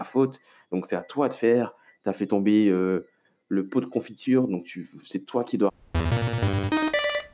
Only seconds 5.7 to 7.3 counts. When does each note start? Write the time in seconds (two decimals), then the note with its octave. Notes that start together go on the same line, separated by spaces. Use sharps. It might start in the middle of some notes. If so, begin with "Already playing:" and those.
5.95 E2
6.12 A#2
6.42 G2
6.72 D#4
6.93 D5 B6